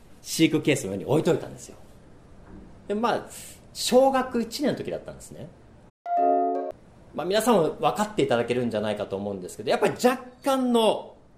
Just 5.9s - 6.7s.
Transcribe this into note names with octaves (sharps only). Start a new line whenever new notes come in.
F5
C#4 F#4 A4 D#5
C#5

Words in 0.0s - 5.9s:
飼育ケースの上に置いといたんですよ。でまあ 小学1年の時だったんですね。